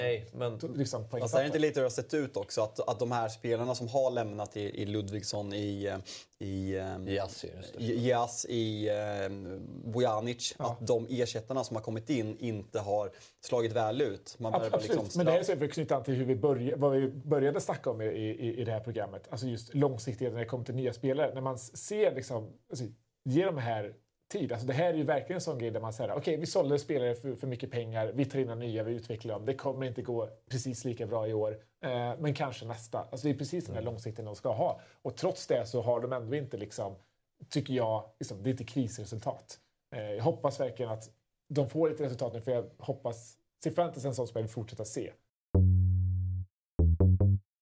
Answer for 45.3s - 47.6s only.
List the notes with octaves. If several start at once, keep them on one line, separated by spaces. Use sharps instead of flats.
F#2
E2
F#2
G2